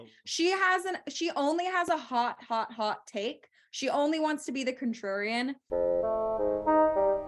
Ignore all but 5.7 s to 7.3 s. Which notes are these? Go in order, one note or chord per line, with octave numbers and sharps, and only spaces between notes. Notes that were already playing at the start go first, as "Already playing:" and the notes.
F2
A3
G#2
D#4
G3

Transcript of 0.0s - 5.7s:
Oh. She hasn't, she only has a hot, hot, hot take. She only wants to be the contrarian